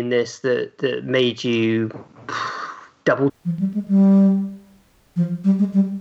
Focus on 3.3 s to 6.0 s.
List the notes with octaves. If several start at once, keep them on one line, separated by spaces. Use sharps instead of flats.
F3
G3
G#3
G3
F3
G3
G#3
G3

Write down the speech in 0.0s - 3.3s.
in this that that made you double